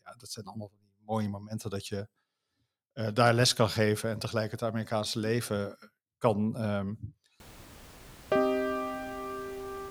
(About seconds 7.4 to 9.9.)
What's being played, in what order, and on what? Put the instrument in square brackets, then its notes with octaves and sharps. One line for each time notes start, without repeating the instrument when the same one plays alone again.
[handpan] C4 D#5 [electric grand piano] G4